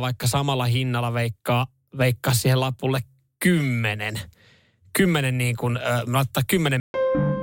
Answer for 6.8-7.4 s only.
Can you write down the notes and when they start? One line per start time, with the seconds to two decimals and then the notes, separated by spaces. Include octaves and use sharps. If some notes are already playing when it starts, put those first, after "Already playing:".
6.94 C5
7.15 D3 G3 A#3 D4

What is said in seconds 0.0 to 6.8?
vaikka samalla hinnalla veikkaa, veikkaa siihen lapulle kymmenen kymmenen niin kuin, äh, laittaa kymmenen